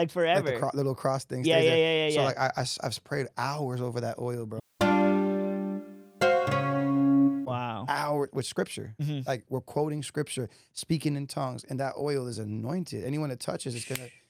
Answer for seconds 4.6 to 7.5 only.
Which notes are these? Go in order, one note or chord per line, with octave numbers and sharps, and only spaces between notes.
G3 D4 F4
F#4 C5 F5
C#3 C#4